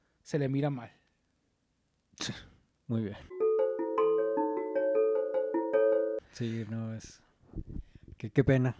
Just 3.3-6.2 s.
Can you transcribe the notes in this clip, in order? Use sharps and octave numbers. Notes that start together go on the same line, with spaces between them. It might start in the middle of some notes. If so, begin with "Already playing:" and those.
Already playing: F#4
A4
C5
E4
A4 C6
C#5
D#4
F#4
C#5
A4
C5
C5
E4
A4 C#5
C5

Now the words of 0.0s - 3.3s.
se le mira mal. Muy bien.